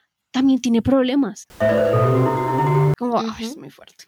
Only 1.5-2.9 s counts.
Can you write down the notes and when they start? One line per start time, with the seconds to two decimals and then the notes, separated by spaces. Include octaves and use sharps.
1.60 A2 C5 E5
1.69 B4 D5
1.77 C5
1.85 B4
1.93 B2 A4
2.04 G4
2.09 C3
2.15 F#4
2.26 E4
2.37 F#4
2.48 E4
2.58 D3 E4
2.67 F#4
2.75 G4